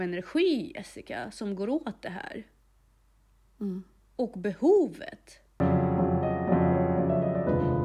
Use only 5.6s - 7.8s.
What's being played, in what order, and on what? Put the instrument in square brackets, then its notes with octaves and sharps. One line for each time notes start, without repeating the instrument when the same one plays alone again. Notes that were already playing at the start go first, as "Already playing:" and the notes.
Already playing: [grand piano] F2 C#3 F#3 D5
F2 C#3 F#3
D#5
F2 C#3 F#3 D5
C#5
F2 C#3 F#3 D5
E5
D#5
D5
F1 D#2 D3 F3 G#3 B4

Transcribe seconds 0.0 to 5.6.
energi, Jessica, som går åt det här. Mm. Och behovet